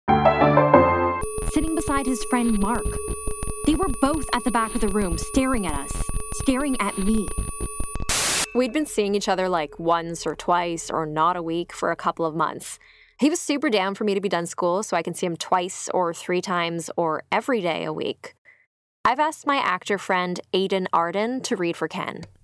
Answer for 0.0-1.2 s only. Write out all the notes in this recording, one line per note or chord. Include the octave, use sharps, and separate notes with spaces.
D2 G5
E5
D3 D5
C5
F2 C5